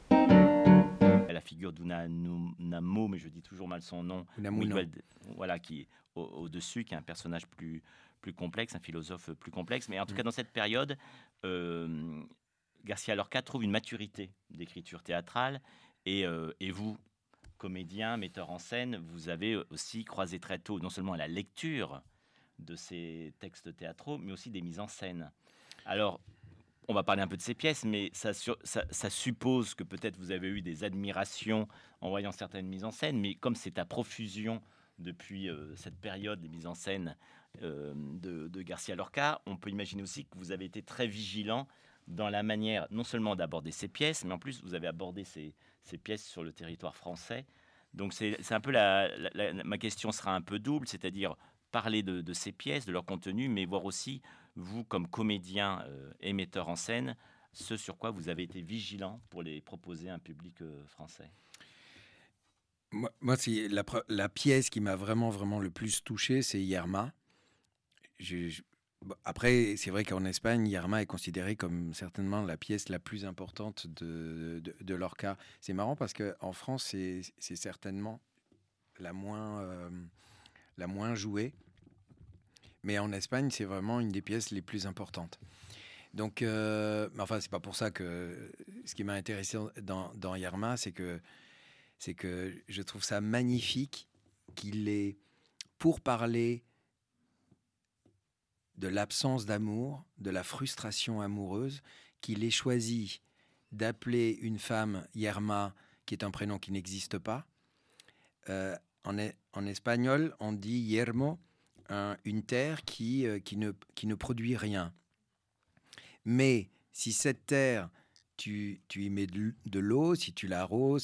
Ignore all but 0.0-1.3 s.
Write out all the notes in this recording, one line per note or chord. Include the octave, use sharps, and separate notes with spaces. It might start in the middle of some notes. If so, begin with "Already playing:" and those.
C4 D#4
D2 D3 F#3 A#3 D4
D2 D3 F#3
G2 F#3 A#3 D4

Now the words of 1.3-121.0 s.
a la figure d'Unamo, mais je dis toujours mal son nom, voilà, qui est au-dessus, qui est un personnage plus, plus complexe, un philosophe plus complexe. Mais en tout mm. cas, dans cette période, euh, Garcia Lorca trouve une maturité d'écriture théâtrale euh, et, vous, comédien, metteur en scène, vous avez aussi croisé très tôt non seulement la lecture de ces textes théâtraux, mais aussi des mises en scène. Alors, on va parler un peu de ces pièces, mais ça, suppose que peut-être vous avez eu des admirations en voyant certaines mises en scène, mais comme c'est à profusion depuis euh, cette période des mises en scène euh, de, Garcia Lorca, on peut imaginer aussi que vous avez été très vigilant dans la manière non seulement d'aborder ces pièces, mais en plus vous avez abordé ces, pièces sur le territoire français. Donc c'est un peu la, ma question sera un peu double, c'est-à-dire parler de, ces pièces, de leur contenu, mais voir aussi vous comme comédien euh, et metteur en scène, ce sur quoi vous avez été vigilant pour les proposer à un public euh, français. Moi, c'est la, la, pièce qui m'a vraiment vraiment le plus touché, c'est Yerma. Après, c'est vrai qu'en Espagne, Yerma est considérée comme certainement la pièce la plus importante de, de, Lorca. C'est marrant parce qu'en France, c'est certainement la moins, euh, la moins jouée. Mais en Espagne, c'est vraiment une des pièces les plus importantes. Donc, euh, enfin, c'est pas pour ça que ce qui m'a intéressé dans, dans Yerma, c'est que, c'est que je trouve ça magnifique qu'il ait, pour parler de l'absence d'amour, de la frustration amoureuse, qu'il ait choisi d'appeler une femme Yerma, qui est un prénom qui n'existe pas. Euh, en, espagnol, on dit Yermo, une terre euh, qui ne produit rien. Mais si cette terre, tu, tu y mets de, l'eau, si tu l'arroses,